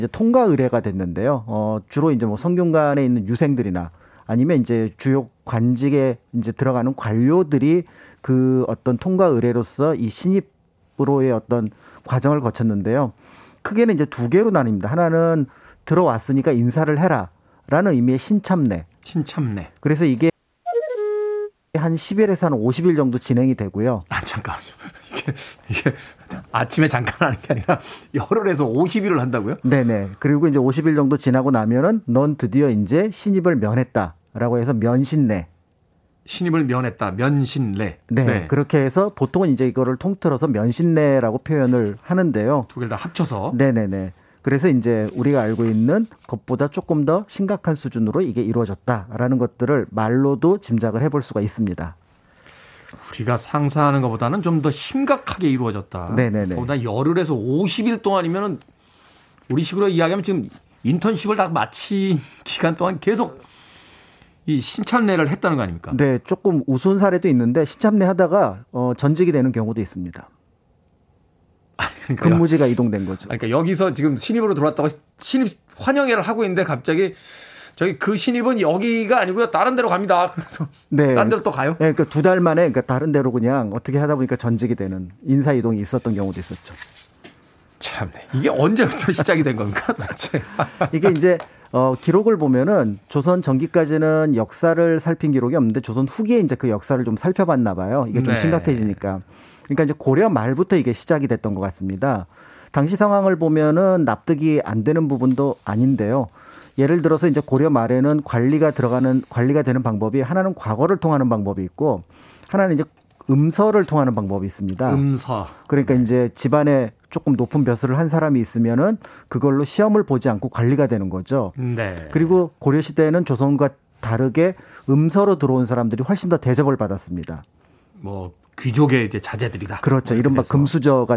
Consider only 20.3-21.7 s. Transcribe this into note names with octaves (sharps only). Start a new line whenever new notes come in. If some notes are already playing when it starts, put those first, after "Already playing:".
F5
A#4
D#5
B4
G#4